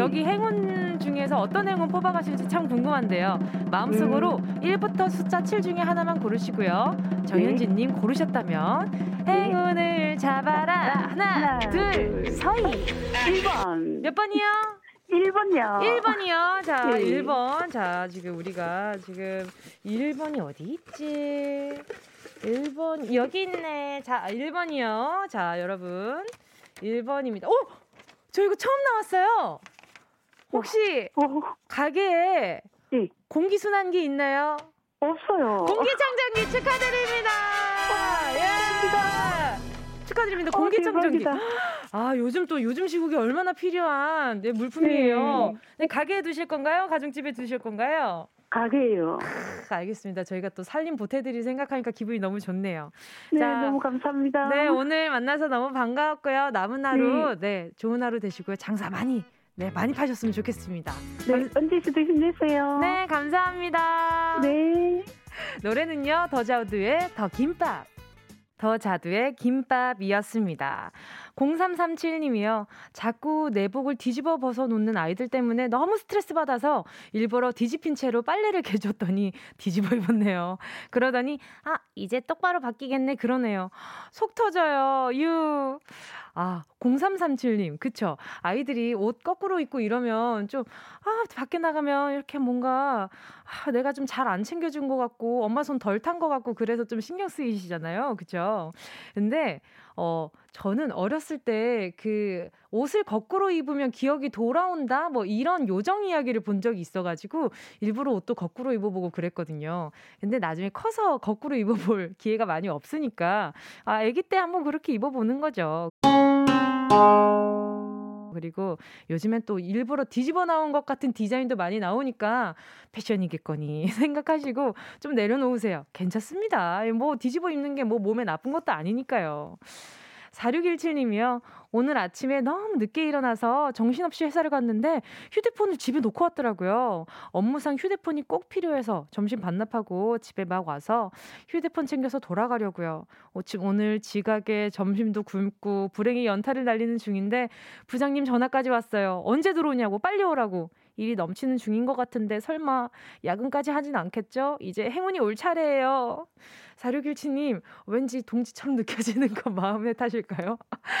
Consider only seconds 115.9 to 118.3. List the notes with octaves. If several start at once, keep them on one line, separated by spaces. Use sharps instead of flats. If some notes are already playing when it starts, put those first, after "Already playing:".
C#4
C4
G#3